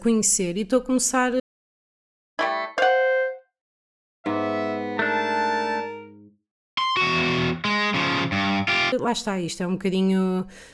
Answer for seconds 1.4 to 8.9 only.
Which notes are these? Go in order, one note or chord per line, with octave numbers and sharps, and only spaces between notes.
G3 A3 E4
C5 F5 F#5
G#2 B3 E5
A3 D4 A#4 A5
C6
E2 F#4
G#3
C#3 F3
G2
F4 G4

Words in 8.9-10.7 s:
lá está, isto é um bocadinho